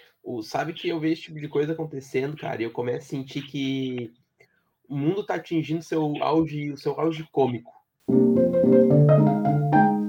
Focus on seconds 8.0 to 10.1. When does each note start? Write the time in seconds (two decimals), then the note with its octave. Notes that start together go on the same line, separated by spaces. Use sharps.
8.08 C3 G3 A#3 D4
8.35 F2 C5
8.53 C5
8.63 C3 G3 A#3 D4
8.72 C5
8.90 D3 D5
9.09 D#5
9.17 G#3 D#4
9.27 F5
9.45 D3 F5
9.72 G#3 D#4 G5